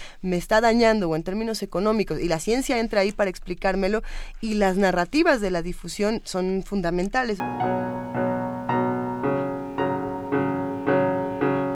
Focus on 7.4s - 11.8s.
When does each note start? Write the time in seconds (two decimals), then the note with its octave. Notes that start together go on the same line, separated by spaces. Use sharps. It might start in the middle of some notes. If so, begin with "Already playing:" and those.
Already playing: B2 F#3 G#5 A#5
7.60 B2 F#3 F#5
8.14 B2 F#3
8.69 B2 F#3 A#5
9.23 C#3 F#3
9.78 C#3 F#3 A#5
10.32 C#3 F#3
10.87 C#3 F#3
11.41 C#3 F#3